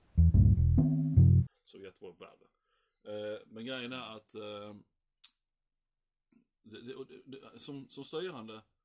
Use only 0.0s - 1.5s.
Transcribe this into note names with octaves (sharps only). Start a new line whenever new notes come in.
E2
C2 F#2 A2 D3
E1
D#3 B3 C4
F#2 C3 F3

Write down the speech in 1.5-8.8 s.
Sovjet var värre. Eh, men grejen är att eh, det, det, det, som, som styrande